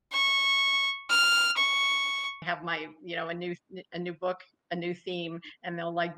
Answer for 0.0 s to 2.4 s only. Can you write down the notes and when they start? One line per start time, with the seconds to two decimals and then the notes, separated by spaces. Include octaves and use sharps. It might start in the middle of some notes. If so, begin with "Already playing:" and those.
0.12 C#6
1.10 F6
1.57 C#6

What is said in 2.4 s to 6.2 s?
have my you know a new a new book a new theme and they'll like